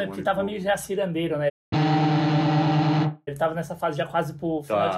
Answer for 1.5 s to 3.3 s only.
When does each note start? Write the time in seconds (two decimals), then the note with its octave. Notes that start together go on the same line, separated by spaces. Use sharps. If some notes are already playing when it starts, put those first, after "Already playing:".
1.73 D3 D#3